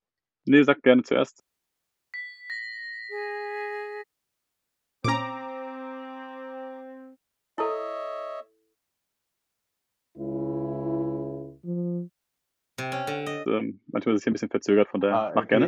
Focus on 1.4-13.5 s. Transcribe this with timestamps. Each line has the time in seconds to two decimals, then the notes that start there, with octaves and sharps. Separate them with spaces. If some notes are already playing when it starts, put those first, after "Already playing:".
2.14 B6
2.50 A#6
3.10 G#4
5.04 A#2 C4 C#4 A#5 D6
7.58 E4 A4 C#5 D#5 E5
10.17 C#2 C#3 E4
11.64 F3
12.78 C3
12.92 C#4
13.07 D3
13.26 D#5